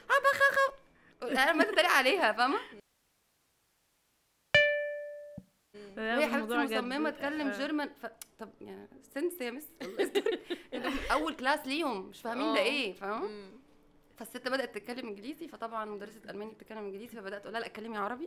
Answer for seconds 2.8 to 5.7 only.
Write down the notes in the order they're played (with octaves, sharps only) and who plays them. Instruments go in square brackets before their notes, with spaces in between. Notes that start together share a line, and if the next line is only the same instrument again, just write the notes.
[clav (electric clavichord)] D5